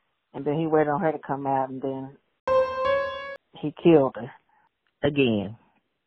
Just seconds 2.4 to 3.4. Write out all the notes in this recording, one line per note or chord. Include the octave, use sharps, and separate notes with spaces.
C5
C#5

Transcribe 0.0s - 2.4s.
and then he waited on her to come out, and then